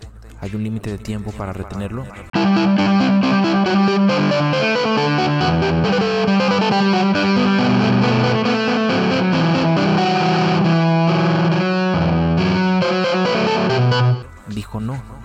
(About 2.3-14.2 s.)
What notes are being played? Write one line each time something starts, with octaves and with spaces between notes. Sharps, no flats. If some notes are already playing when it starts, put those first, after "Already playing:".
G3 E4
E4
G3 D4
C4
G3 C4
E4
G3 F#4
G4
D3 C5
D5
A3 C5
B4
D3 A4
F#4
E2 F#4
G4
G3 A4
B4
A4
G3
C5
B4
A4
G3 G4
F#4
G3 D4
B3
B2 B3
A3
A3 B3
B3
A3 B3
B3
F#3 C4
C4
E3 C4
C4
G3 D4
F#4
E3
E3
F#3
F#3
E2
F#3
F#3 C5
C5
A3 B4
A4
B2 G4
B4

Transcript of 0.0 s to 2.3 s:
¿hay un límite de tiempo para retenerlo?